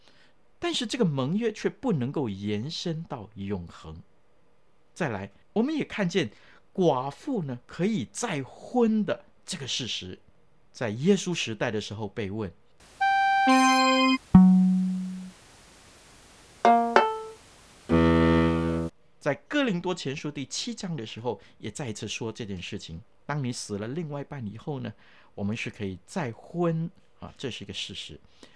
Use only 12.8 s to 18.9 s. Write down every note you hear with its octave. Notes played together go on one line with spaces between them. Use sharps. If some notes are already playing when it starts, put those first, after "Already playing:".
G5
C4 C6 D#7
F#3
A#3
A4
E2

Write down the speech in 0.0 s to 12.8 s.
但是这个盟约却不能够延伸到永恒。再来，我们也看见寡妇呢可以再婚的这个事实，在耶稣时代的时候被问，